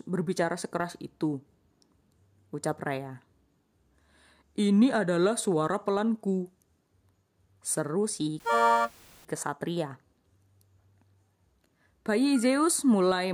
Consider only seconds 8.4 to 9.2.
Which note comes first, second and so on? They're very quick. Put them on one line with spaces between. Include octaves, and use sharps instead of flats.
A#4 D5 A#3